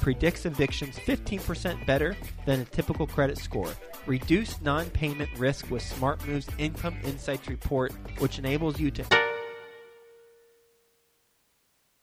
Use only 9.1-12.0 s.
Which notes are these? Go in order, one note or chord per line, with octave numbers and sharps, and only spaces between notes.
A#4 D5 F#5 A5 A#5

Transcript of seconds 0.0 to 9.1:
predicts evictions 15% better than a typical credit score. Reduce non-payment risk with SmartMove's Income Insights report, which enables you to